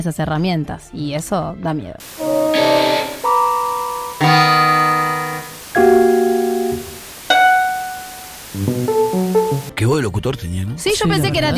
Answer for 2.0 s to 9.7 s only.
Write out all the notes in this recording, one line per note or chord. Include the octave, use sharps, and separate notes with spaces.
A#2 C#3 D#4 C#5
C3 C#4 A4 D5
B4 A#5 B5 D6
D#3 B3
A#3 F#4 G4 F5 G#6
F#5
G2
B2
A4
F#3
A4
C#3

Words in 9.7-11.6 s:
Qué buen locutor tenía, ¿no? Sí, yo Sí, pensé la que era verdad.